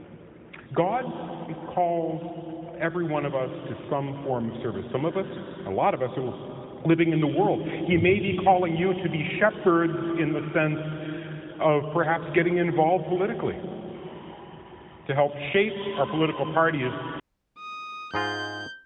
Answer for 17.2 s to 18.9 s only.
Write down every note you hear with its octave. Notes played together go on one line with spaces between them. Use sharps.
D#6
G#2 G#3 F4 G6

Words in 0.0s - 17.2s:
God calls every one of us to some form of service. Some of us, a lot of us, are living in the world. He may be calling you to be shepherds in the sense of perhaps getting involved politically, to help shape our political parties,